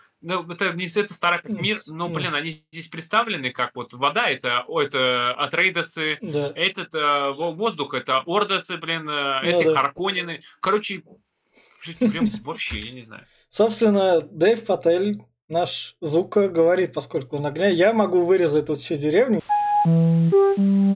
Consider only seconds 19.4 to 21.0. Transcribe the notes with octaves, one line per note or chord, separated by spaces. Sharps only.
G#5
E3
G4
G3